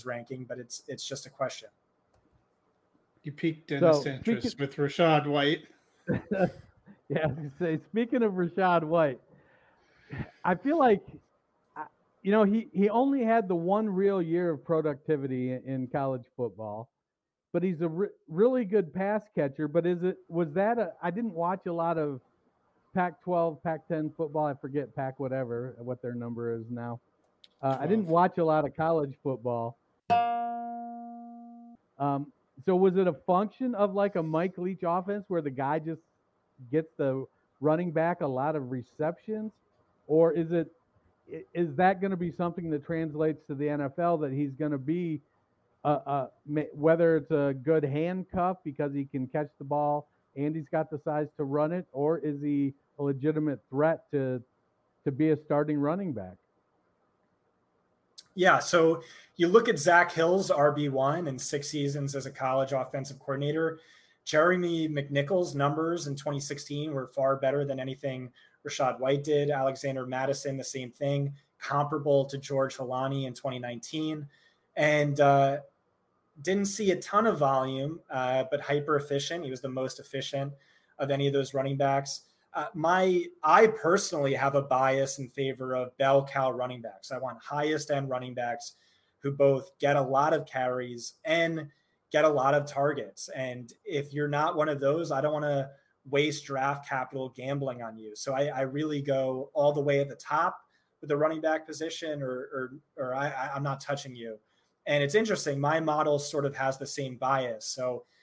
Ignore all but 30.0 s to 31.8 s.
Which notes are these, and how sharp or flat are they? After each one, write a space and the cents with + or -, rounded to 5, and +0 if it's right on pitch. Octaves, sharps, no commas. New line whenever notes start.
A#3 +20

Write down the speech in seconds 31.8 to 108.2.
Um, so was it a function of like a Mike Leach offense where the guy just gets the running back a lot of receptions, or is it is that going to be something that translates to the NFL that he's going to be a, a, whether it's a good handcuff because he can catch the ball and he's got the size to run it, or is he a legitimate threat to to be a starting running back? Yeah, so you look at Zak Hill's RB1 and six seasons as a college offensive coordinator. Jeremy McNichols' numbers in 2016 were far better than anything Rachaad White did. Alexander Mattison, the same thing, comparable to George Holani in 2019. And uh, didn't see a ton of volume, uh, but hyper efficient. He was the most efficient of any of those running backs. Uh, my I personally have a bias in favor of bell cow running backs. I want highest end running backs who both get a lot of carries and get a lot of targets. And if you're not one of those, I don't want to waste draft capital gambling on you. So I, I, really go all the way at the top with the running back position, or or, or I, I'm not touching you. And it's interesting. My model sort of has the same bias. So